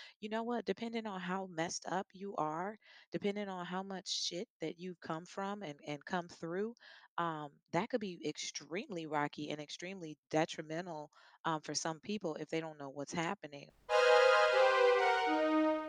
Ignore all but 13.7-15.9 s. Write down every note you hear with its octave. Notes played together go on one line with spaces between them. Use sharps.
B4 C5 D#5 G#5 F6
G4 B4 C5
A#4 F#5
D#4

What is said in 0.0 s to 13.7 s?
you know what? Depending on how messed up you are, depending on how much shit that you've come from and, and come through, um, that could be extremely rocky and extremely detrimental um, for some people if they don't know what's happening.